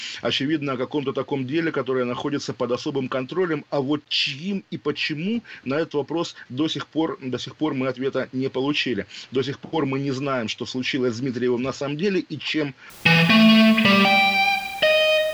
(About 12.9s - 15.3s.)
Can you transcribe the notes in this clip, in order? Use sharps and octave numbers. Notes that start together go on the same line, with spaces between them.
E3
A3
G3
G5
D#5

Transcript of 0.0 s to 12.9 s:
очевидно, о каком-то таком деле, которое находится под особым контролем. А вот чьим и почему, на этот вопрос до сих пор, до сих пор мы ответа не получили. До сих пор мы не знаем, что случилось с Дмитриевым на самом деле и чем